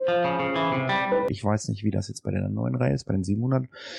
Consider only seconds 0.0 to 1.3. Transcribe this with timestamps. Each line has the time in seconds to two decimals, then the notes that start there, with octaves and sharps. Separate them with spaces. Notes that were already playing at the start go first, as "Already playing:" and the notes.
Already playing: C5
0.08 F3
0.24 C#3
0.40 C#3
0.56 E3
0.72 C3
0.89 G3
1.12 B4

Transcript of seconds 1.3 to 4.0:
Ich weiß nicht, wie das jetzt bei der neuen Reihe ist, bei den 700.